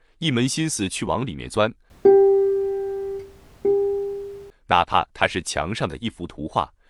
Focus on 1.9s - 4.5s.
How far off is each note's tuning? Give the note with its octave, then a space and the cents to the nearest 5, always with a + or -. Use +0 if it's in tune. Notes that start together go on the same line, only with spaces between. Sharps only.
G4 +5
G4 +35